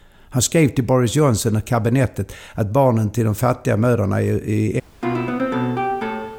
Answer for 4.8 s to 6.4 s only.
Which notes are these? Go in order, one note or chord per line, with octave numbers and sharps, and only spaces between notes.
B2 F4
E4
B3
C4
B2 A4
G4
A2 A4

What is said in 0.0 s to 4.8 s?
Han skrev till Boris Johnson och kabinettet att barnen till de fattiga mödrarna i, i